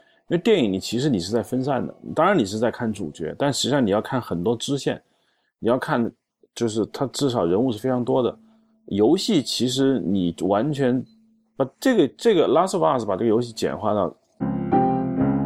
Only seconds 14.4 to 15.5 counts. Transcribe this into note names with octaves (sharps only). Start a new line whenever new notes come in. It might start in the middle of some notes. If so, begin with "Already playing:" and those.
Already playing: C#2 C#3 F3 C4
C#2 C3 F3 C4 G4 G5
C#2 C#3 G#3 C4